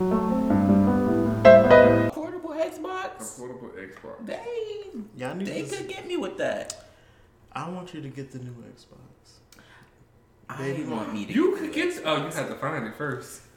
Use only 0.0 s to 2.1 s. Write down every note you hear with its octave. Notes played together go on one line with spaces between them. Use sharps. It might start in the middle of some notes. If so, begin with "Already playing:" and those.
Already playing: F#3
A3
C4
G2
G3
B3
A2
A2
G3 C5 E5
B3
B4 D#5
A2